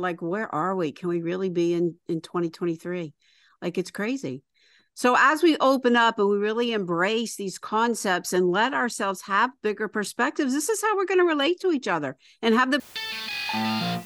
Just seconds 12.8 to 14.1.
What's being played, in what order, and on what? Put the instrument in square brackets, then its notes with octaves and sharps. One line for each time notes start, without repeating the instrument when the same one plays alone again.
[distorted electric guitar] A4
A3
G4 G#5
[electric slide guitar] A2 A5
[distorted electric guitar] A3 F5
[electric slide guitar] A#2 F3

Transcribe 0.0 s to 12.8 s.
Like, where are we? Can we really be in in 2023? Like, it's crazy. So as we open up and we really embrace these concepts and let ourselves have bigger perspectives, this is how we're going to relate to each other and have the